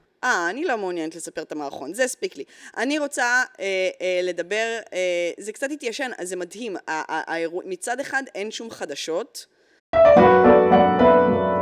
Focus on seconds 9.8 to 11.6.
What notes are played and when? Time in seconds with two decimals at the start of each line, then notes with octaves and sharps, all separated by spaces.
9.93 E5
10.05 D5
10.16 F#2 F#4 B4
10.44 B3 A4 D5
10.71 F#2 D5 F#5
10.98 B3 B4 E5
11.27 F#2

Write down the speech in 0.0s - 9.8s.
אה, אני לא מעוניינת לספר את המערכון, זה הספיק לי. אני רוצה אה, אה, לדבר, אה, זה קצת התיישן, אז זה מדהים. ה- ה- האירוע- מצד אחד אין שום חדשות,